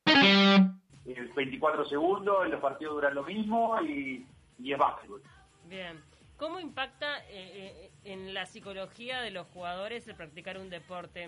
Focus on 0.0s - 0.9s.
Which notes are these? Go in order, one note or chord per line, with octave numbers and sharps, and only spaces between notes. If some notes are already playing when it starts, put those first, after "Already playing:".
D#4
C#4
G3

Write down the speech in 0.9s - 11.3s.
el 24 segundos, los partidos duran lo mismo y, es básquetbol. Bien. ¿Cómo impacta eh, eh, en la psicología de los jugadores el practicar un deporte?